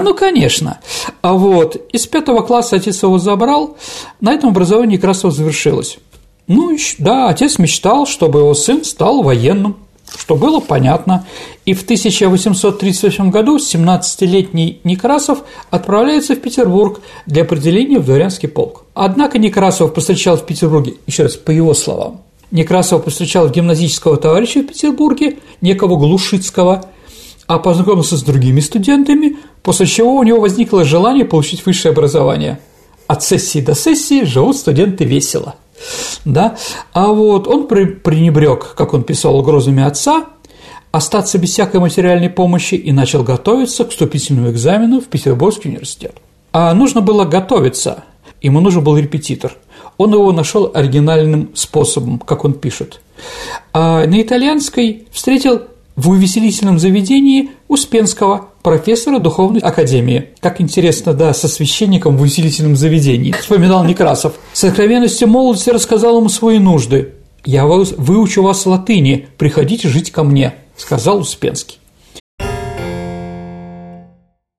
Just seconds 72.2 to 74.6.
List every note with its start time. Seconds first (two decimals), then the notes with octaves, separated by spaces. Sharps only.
72.40 F1 B1 A#2 G3 A#3 G#4
72.78 F2 A#3